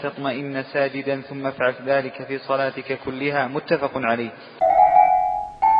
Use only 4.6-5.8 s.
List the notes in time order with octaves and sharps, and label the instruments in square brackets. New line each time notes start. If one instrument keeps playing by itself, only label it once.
[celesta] E5 F#5
F5 G5
F#5 G#5
F5 G5
F#5 G#5
G5 A5